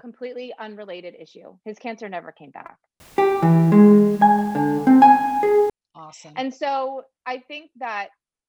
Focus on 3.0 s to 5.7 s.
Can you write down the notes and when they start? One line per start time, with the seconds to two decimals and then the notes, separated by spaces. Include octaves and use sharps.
3.18 G4
3.42 E3
3.72 G#3
4.22 G#5
4.55 D3
4.87 C4
5.02 G#5
5.43 G#4